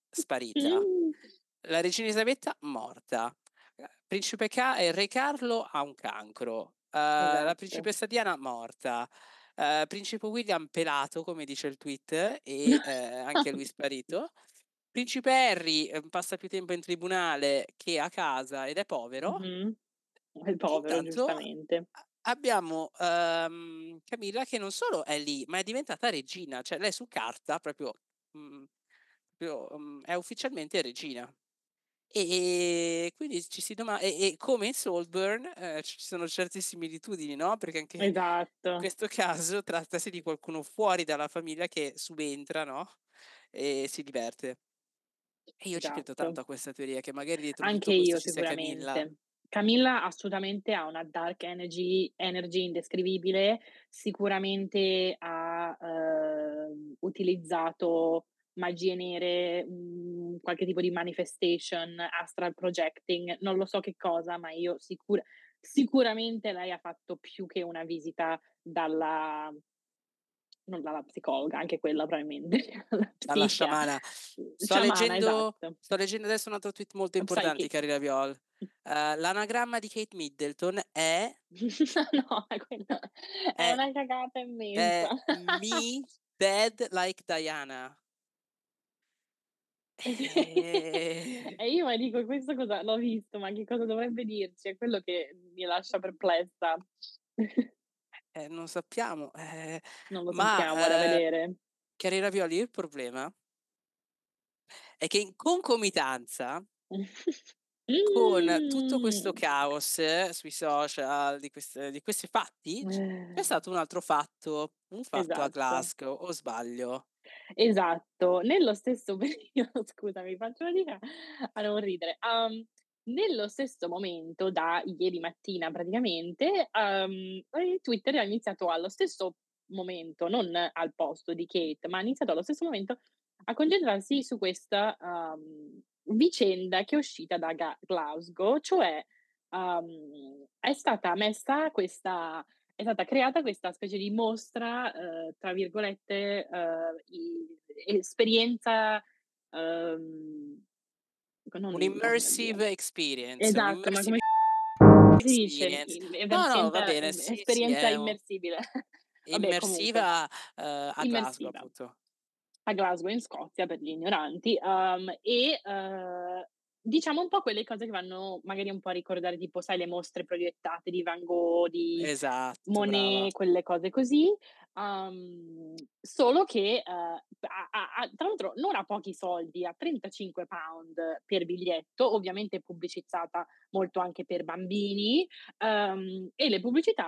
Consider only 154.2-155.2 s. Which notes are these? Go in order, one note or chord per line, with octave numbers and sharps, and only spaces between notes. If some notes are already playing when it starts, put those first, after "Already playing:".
Already playing: A5
A1 G#2 D#3 G3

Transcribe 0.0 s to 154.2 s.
sparita, La regina Elisabetta morta. Principe Ca- eh, Re Carlo ha un cancro. Uh, esatto. La principessa Diana morta. Uh, Principe William pelato, come dice il tweet, e uh, anche lui sparito. Principe Harry passa più tempo in tribunale che a casa ed è povero. Mm-hmm. È povero, Intanto, giustamente. Abbiamo um, Camilla che non solo è lì, ma è diventata regina, cioè lei su carta proprio, mh, proprio mh, è ufficialmente regina. E quindi ci si domanda, e, e come in Saltburn eh, ci sono certe similitudini, no? Perché anche esatto. in questo caso trattasi di qualcuno fuori dalla famiglia che subentra, no? E si diverte. E io esatto. ci credo tanto a questa teoria, che magari dietro anche io sicuramente. Camilla. Camilla assolutamente ha una dark energy, energy indescrivibile, sicuramente ha eh, utilizzato magie nere, mh, qualche tipo di manifestation, astral projecting, non lo so che cosa, ma io sicura, sicuramente lei ha fatto più che una visita dalla non dalla psicologa, anche quella probabilmente. Dalla sciamana. Sto, sciamana, leggendo, esatto. sto leggendo adesso un altro tweet molto importante, cari Raviol. Uh, l'anagramma di Kate Middleton è... no, è, è, è una cagata immensa. È me dead like Diana. E... e io mi dico, questo cosa l'ho visto, ma che cosa dovrebbe dirci? È quello che mi lascia perplessa. Eh, non sappiamo. Eh, non lo ma, sappiamo, da eh, vedere. Cari Ravioli, il problema è che in concomitanza con tutto questo caos sui social di, queste, di questi fatti, c'è eh. stato un altro fatto, un fatto esatto. a Glasgow, o sbaglio? Esatto, nello stesso periodo, scusami, faccio fatica a non ridere. Um, nello stesso momento, da ieri mattina praticamente, um, Twitter ha iniziato allo stesso momento, non al posto di Kate, ma ha iniziato allo stesso momento a concentrarsi su questa um, vicenda che è uscita da Ga- Glasgow, cioè um, è stata messa questa è stata creata questa specie di mostra, eh, tra virgolette, eh, esperienza. Um, Un'immersive experience. Esatto, ma come